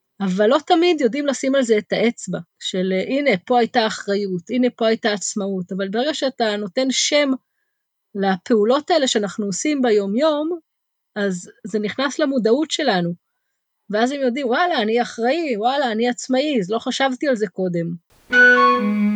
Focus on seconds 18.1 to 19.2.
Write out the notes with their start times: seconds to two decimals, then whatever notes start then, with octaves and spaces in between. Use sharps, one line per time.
18.32 B3 F#6
18.55 C#6
18.79 G#3